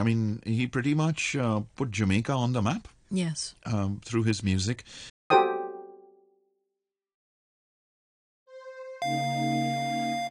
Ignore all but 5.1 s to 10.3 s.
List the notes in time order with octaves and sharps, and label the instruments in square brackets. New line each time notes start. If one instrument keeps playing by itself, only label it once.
[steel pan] F#4 G4 A4 C5 G5 D#6
[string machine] C5
[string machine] C#3 A#3 D#4 [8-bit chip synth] F5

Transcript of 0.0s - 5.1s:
I mean, he pretty much uh, put Jamaica on the map Yes. um, through his music.